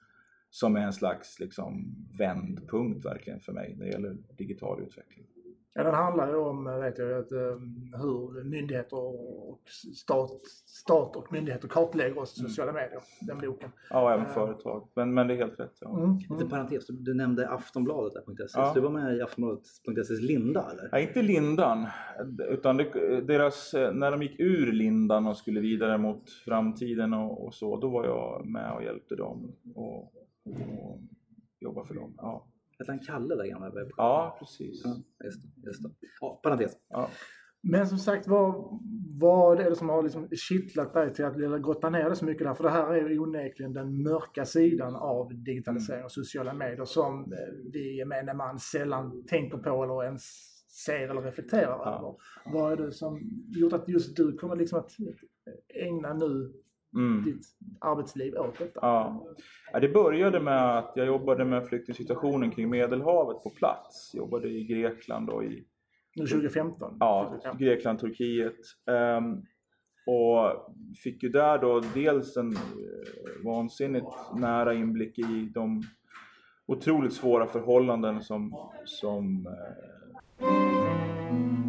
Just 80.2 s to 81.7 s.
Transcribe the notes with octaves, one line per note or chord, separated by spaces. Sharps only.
F#3 G3 C4 D4 C5
G#2 E3
A#2 B3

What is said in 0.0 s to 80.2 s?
Som är en slags liksom, vändpunkt verkligen för mig när det gäller digital utveckling. Ja, den handlar ju om, vet jag, att, um, hur myndigheter och stat, stat och myndigheter kartlägger oss mm. sociala medier. Den boken. Ja, även uh, företag. Men, men det är helt rätt. Ja. Mm, mm. parentes, du nämnde Aftonbladet.se. Ja. Du var med i Aftonbladet.ses linda eller? Ja, inte lindan. Utan det, deras, när de gick ur lindan och skulle vidare mot framtiden och, och så, då var jag med och hjälpte dem och, och jobba för dem. Ja. Hette han Kalle, där gamla webb Ja, precis. Ja, just just det. Ja, parentes. Ja. Men som sagt, vad, vad är det som har liksom kittlat dig till att grotta ner det så mycket där? För det här är ju onekligen den mörka sidan av digitalisering och sociala medier som vi gemene man sällan tänker på eller ens ser eller reflekterar ja. över. Vad är det som gjort att just du kommer liksom att ägna nu mm. ditt arbetsliv åt detta? Ja. ja. det började med att jag jobbade med flyktingsituationen kring Medelhavet på plats. Jag jobbade i Grekland och i nu 2015? Ja, Grekland, Turkiet. Um, och fick ju där då dels en uh, vansinnigt nära inblick i de otroligt svåra förhållanden som, som uh,